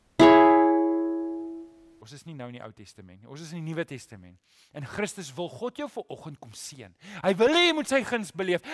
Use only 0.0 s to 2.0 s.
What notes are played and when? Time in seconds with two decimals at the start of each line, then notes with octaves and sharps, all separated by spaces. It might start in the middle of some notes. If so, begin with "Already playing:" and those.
0.19 E4 G#4 C#5